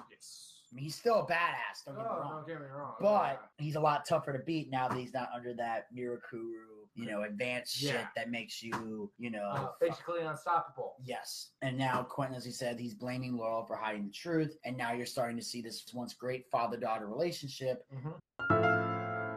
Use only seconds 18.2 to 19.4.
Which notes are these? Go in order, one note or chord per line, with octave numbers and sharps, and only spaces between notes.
F6
A2 F3 A3 E5 E6
F5 F6